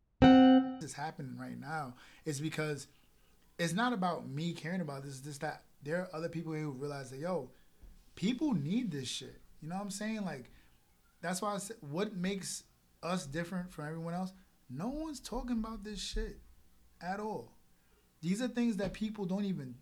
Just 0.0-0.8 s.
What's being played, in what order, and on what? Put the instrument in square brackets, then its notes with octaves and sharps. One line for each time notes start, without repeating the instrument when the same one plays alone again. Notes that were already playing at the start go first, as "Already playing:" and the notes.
[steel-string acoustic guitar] C4 F#5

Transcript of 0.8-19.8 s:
is happening right now. It's because it's not about me caring about this, just that there are other people here who realize that, yo, people need this shit. You know what I'm saying? Like, that's why I said, what makes us different from everyone else? No one's talking about this shit at all. These are things that people don't even